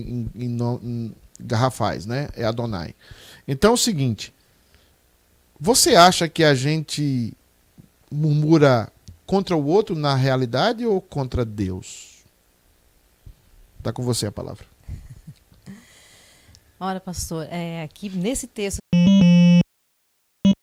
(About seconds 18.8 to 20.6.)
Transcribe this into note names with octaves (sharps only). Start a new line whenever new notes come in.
F3
G3
F3
G3